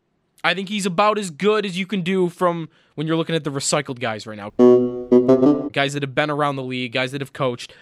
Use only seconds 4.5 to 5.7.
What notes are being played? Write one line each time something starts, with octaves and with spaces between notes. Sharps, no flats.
B2
B2
C3
C3
D3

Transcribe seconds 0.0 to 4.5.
I think he's about as good as you can do from when you're looking at the recycled guys right now.